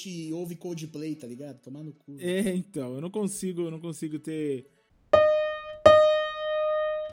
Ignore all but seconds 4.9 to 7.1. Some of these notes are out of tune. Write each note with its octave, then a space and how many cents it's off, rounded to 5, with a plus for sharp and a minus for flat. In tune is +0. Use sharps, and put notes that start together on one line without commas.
D#5 -30
D#5 -25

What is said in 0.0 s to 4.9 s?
E ouve Coldplay, tá ligado? Tomar no cu. É, então, eu não consigo, eu não consigo ter